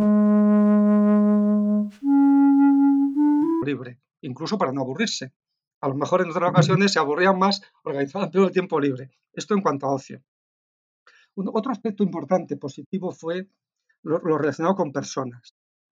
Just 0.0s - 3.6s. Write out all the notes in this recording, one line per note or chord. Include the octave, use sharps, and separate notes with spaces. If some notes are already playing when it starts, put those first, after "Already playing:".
Already playing: G#3
C#4
D4
E4